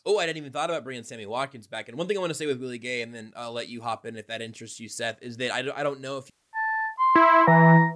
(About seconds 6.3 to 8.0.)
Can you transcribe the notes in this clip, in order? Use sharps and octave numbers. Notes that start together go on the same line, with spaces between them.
A5
C6
E4
E3 A#5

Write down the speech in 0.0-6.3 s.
Oh, I didn't even thought about bringing Sammy Watkins back. And one thing I want to say with Willie Gay, and then I'll let you hop in if that interests you, Seth, is that I don't, I don't know if